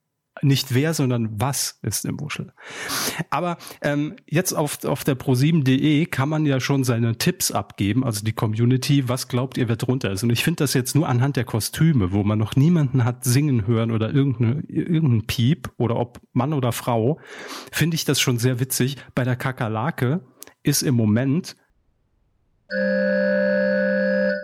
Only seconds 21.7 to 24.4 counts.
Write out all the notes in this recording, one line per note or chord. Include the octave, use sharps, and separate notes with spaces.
G3 C5 D5 F#6 G#6